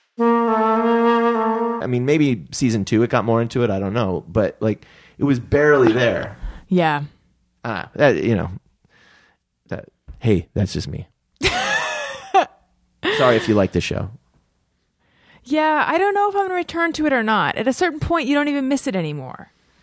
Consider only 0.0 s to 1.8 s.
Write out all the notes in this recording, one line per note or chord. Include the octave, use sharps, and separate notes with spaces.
A#3
A3
A#3
A3
A#3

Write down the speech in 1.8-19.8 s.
I mean, maybe season two it got more into it. I don't know, but like it was barely there. Yeah. Ah, that, you know, that. Hey, that's just me. Sorry if you like the show. Yeah, I don't know if I'm going to return to it or not. At a certain point, you don't even miss it anymore.